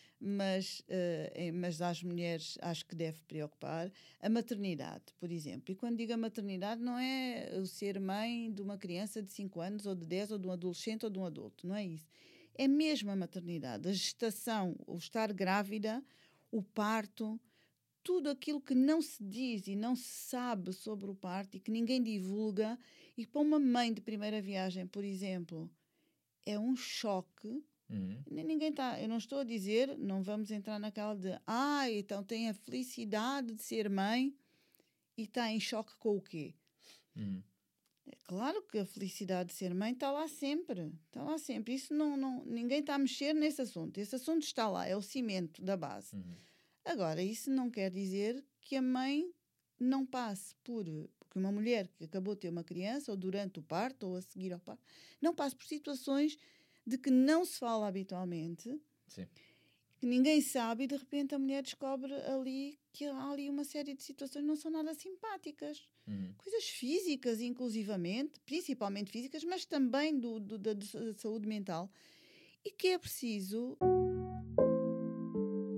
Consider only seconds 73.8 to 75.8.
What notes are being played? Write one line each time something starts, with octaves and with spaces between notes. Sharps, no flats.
E2 B2 A3 F#4
E3 A3 C4 E4 C5
G3 D4 A4